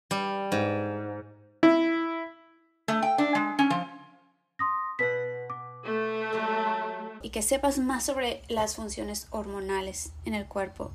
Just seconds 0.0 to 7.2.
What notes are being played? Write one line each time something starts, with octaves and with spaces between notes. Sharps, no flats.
G3
G#2
E4
A3
G5
D4
G#3
C#4
F3
C6 D#6 A#6
B2 B4 F#5 B6
D6
A3
F#3 G4 A4